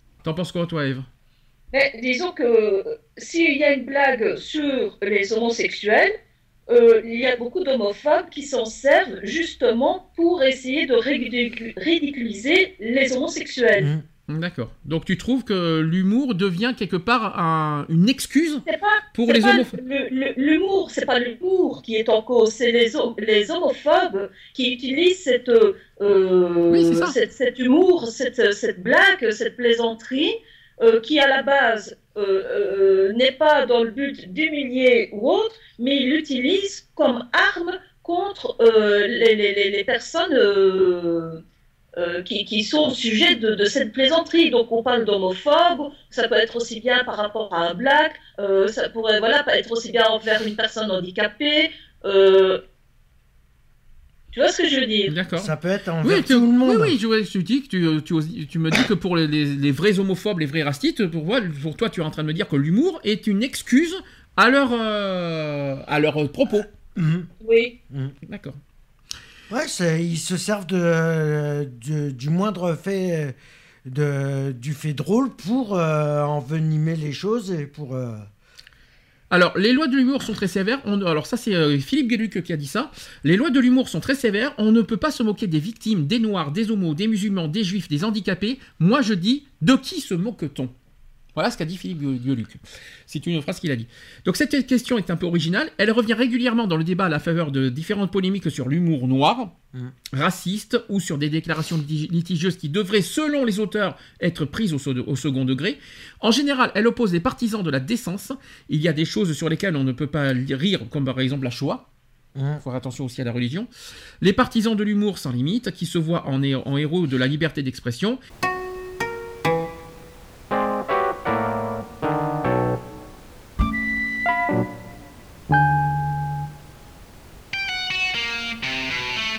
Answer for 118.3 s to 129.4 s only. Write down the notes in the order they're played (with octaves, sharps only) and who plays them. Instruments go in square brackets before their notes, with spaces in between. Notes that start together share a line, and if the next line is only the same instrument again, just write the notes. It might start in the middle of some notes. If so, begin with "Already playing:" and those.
[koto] F#4
A#4
E3
[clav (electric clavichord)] G#3 C4 D5
F#4 G4 B4 C#5 E5
A2 A#3 E4 A#4 D5 F#5
D3 D#3
B1 A4 C#5 G5
[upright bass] A3 C#4 [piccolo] D6
[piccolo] B6
[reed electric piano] F5 B5
A#2 F#3 D4
D#2 D3 G#5 G6
[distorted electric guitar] G5
F#5
F#4
A#3
C3
B2
A3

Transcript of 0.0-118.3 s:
T'en penses quoi, toi, Eve Mais disons que s'il y a une blague sur les homosexuels, euh, il y a beaucoup d'homophobes qui s'en servent justement pour essayer de ridicu- ridiculiser les homosexuels. Mhm. D'accord. Donc, tu trouves que l'humour devient quelque part un- une excuse pas pour les homophobes L'humour, c'est pas l'humour qui est en cause, c'est les, hom- les homophobes qui utilisent cette, euh, Oui, cette- cet humour, cette, cette blague, cette plaisanterie, euh, qui à la base euh, n'est pas dans le but d'humilier ou autre, mais ils l'utilisent comme arme contre les, les- les- les personnes euh, qui, qui sont au sujet de, de cette plaisanterie. Donc on parle d'homophobe, ça peut être aussi bien par rapport à un black, euh, ça pourrait voilà, être aussi bien envers une personne handicapée. euh, tu vois ce que je veux dire? D'accord. Ça peut être envers Oui, tout le monde. oui, oui, je, je dis que tu, tu, tu me dis que pour les, les- les vrais homophobes, les vrais racistes, pour, toi, tu es en train de me dire que l'humour est une excuse à leur, euh, à leurs propos. Mhm. Oui. D'accord. Ouais, ils se servent de, du moindre fait, de, du fait drôle pour euh, envenimer les choses et pour. euh, Alors, les lois de l'humour sont très sévères. Alors, ça, c'est euh, Philippe Gueluc qui a dit ça. Les lois de l'humour sont très sévères. On ne peut pas se moquer des victimes, des noirs, des homos, des musulmans, des juifs, des handicapés. Moi, je dis, de qui se moque-t-on? Voilà ce qu'a dit Philippe. C'est une phrase qu'il a dit. Donc, cette question est un peu originale. Elle revient régulièrement dans le débat à la faveur de différentes polémiques sur l'humour noir, Mhm. raciste, ou sur des déclarations liti- litigieuses qui devraient, selon les auteurs, être prises au, au second degré. En général, elle oppose les partisans de la décence. Il y a des choses sur lesquelles on ne peut pas rire, comme par exemple la Shoah. Faut faire attention aussi à la religion. Les partisans de l'humour sans limite, qui se voient en héros de la liberté d'expression,